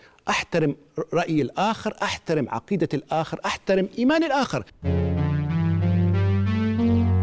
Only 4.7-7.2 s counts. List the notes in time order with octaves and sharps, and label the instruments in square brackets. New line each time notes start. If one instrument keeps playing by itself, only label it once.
[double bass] F2 [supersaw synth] C#3
[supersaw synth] D3
[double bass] G2 [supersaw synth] E3
[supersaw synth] F3
G3
A3
[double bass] F#2 [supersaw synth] A#3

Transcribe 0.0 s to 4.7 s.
أحترم رأي الآخر أحترم عقيدة الآخر أحترم إيمان الآخر.